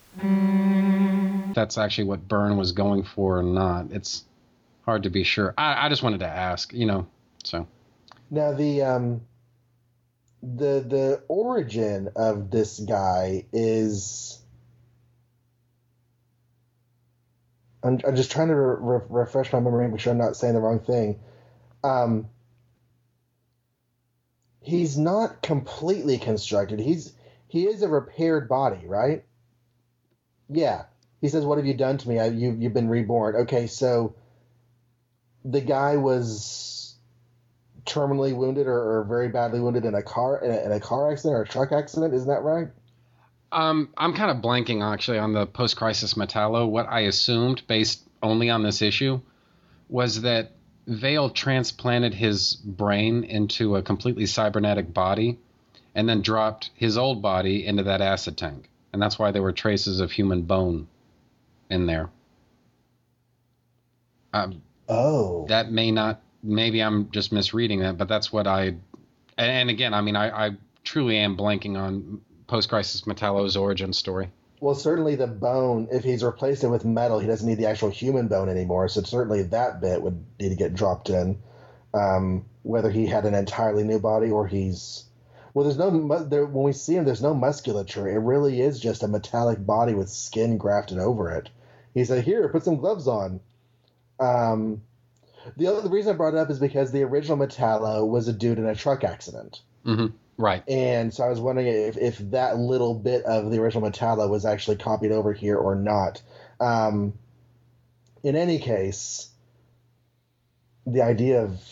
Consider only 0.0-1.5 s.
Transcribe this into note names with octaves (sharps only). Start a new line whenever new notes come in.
F#3 G3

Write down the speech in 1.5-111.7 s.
that's actually what Byrne was going for or not. It's hard to be sure. I, I just wanted to ask, you know. So Now the um the the origin of this guy is I'm, I'm just trying to re- re- refresh my memory make sure I'm not saying the wrong thing. Um, he's not completely constructed. He's he is a repaired body, right? Yeah. He says, "What have you done to me? I, you you've been reborn." Okay, so the guy was terminally wounded or, or very badly wounded in a car in a, in a car accident or a truck accident. Isn't that right? Um, I'm kind of blanking actually on the post-crisis Metallo. What I assumed, based only on this issue, was that Vale transplanted his brain into a completely cybernetic body, and then dropped his old body into that acid tank, and that's why there were traces of human bone in there. Um, Oh, that may not. Maybe I'm just misreading that, but that's what I. And, again, I mean, I, I truly am blanking on post-crisis Metallo's origin story. well, certainly the bone. If he's replaced it with metal, he doesn't need the actual human bone anymore. So certainly that bit would need to get dropped in. Um, whether he had an entirely new body or he's well, there's no there, when we see him, there's no musculature. It really is just a metallic body with skin grafted over it. He said, "Here, put some gloves on." Um, the other the reason I brought it up is because the original Metallo was a dude in a truck accident. hmm Right. And so I was wondering if, if that little bit of the original Metallo was actually copied over here or not. Um, in any case, the idea of,